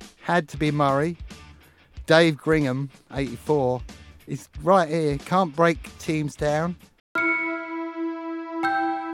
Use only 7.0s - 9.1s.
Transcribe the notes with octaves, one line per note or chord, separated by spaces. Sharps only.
E4 F6 C#7
G5 E6 G6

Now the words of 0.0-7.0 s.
had to be Murray. Dave Gringham, 84. is right here. Can't break teams down.